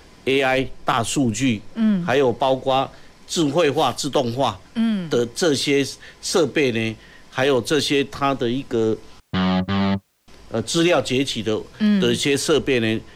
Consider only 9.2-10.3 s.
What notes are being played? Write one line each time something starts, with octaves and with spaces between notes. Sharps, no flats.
F#2
G2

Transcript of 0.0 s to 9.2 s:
AI 大数据，嗯，还有包括 智慧化、自动化，嗯。的这些设备呢，还有这些它的一个